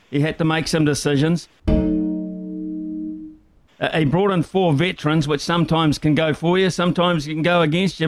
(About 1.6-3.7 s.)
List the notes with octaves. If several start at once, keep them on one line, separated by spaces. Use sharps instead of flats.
F#3 A3 D#4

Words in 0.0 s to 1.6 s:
He had to make some decisions.